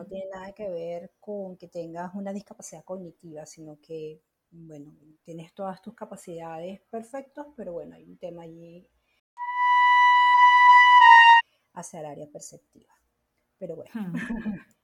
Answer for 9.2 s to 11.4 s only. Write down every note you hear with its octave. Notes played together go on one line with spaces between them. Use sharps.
B5
B5
B5
A#5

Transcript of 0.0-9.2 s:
No tiene nada que ver con que tengas una discapacidad cognitiva, sino que, bueno, tienes todas tus capacidades perfectas, pero bueno, hay un tema allí